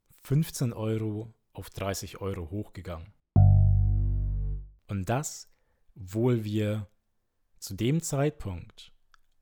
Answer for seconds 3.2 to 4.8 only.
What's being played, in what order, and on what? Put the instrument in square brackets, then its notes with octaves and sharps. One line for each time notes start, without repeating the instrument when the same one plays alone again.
[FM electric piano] G1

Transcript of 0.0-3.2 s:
15 Euro auf 30 Euro hochgegangen.